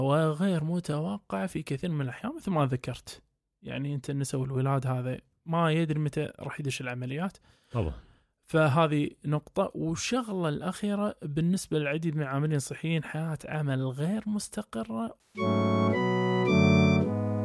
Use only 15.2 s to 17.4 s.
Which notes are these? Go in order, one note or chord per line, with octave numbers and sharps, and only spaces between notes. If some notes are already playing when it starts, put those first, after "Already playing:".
G#2 F#3 A3 C#4 C#6
B2 F#3 B3 B5
F#2 D3 F#3 A3 D6
G#2 G#3 B3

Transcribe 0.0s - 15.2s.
وغير متوقعة في كثير من الأحيان مثل ما ذكرت. يعني أنت النساء والولاد هذا ما يدري متى راح يدش العمليات. طبعا. فهذه نقطة. والشغلة الأخيرة بالنسبة للعديد من العاملين الصحيين حياة عمل غير مستقرة